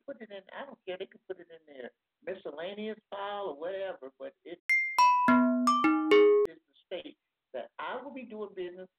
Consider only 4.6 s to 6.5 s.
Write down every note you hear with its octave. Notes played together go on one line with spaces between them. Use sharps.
C7
B5
B3
D6
D#4
G#4